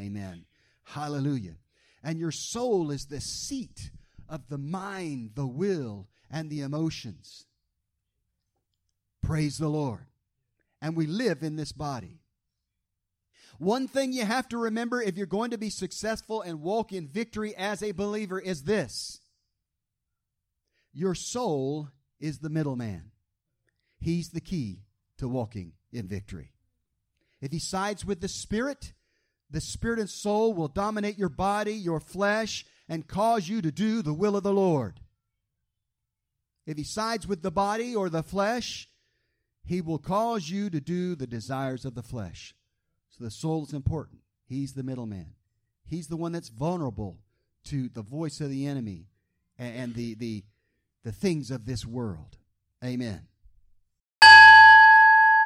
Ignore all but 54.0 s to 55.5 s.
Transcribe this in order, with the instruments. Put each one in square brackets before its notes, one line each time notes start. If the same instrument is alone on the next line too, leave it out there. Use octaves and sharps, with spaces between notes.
[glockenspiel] A5 G#6 F#7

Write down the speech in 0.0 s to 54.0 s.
Amen. Hallelujah. And your soul is the seat of the mind, the will, and the emotions. Praise the Lord. And we live in this body. One thing you have to remember if you're going to be successful and walk in victory as a believer is this. Your soul is the middleman. He's the key to walking in victory. If he sides with the spirit, the spirit and soul will dominate your body, your flesh, and cause you to do the will of the Lord. If he sides with the body or the flesh, he will cause you to do the desires of the flesh. So the soul is important. He's the middleman. He's the one that's vulnerable to the voice of the enemy and the, the, the things of this world. Amen.